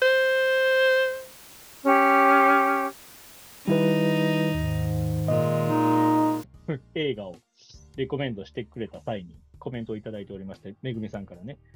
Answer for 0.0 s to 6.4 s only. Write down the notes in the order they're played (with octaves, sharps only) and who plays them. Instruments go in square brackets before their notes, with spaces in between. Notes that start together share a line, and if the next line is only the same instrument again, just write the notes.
[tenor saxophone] C5
[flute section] C#4 G4
[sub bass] D#3 [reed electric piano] G3 E4 B4 [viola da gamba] D#4
[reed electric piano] D#2 [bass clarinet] G#2
[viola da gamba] A#2 G#3 [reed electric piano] D#5
[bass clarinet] D#4